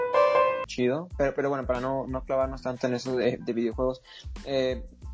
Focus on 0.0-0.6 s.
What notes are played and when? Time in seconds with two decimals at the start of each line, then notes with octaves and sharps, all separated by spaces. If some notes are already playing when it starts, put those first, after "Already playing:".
Already playing: B4
0.14 C5 D5
0.35 C5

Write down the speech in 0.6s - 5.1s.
chido. Pero, pero bueno, para no, no clavarnos tanto en eso de, de videojuegos, eh,